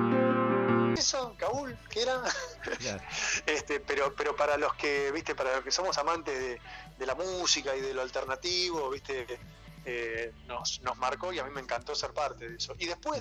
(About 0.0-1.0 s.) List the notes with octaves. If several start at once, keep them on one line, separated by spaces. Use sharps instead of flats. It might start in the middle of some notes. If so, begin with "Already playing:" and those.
Already playing: A#2 G3
C4
C4
G3
A#2